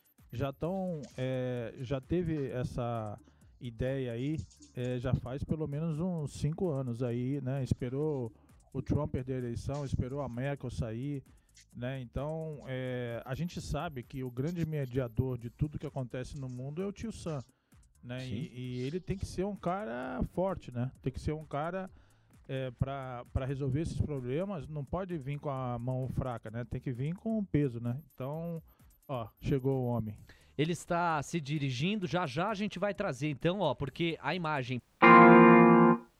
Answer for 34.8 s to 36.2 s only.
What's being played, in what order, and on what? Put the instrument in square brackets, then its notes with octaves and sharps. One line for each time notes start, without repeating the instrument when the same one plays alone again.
[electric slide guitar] E3 F3 A#3 C4 F4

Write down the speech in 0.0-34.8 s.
já estão, é, já teve essa ideia aí, é, já faz pelo menos uns cinco anos aí, né? Esperou o Trump perder a eleição, esperou a Merkel sair, né? Então, é, a gente sabe que o grande mediador de tudo que acontece no mundo é o tio Sam, né? E, e, ele tem que ser um cara forte, né? Tem que ser um cara é, para resolver esses problemas, não pode vir com a mão fraca, né? Tem que vir com peso, né? Então, ó, chegou o homem. Ele está se dirigindo, já já a gente vai trazer então, ó, porque a imagem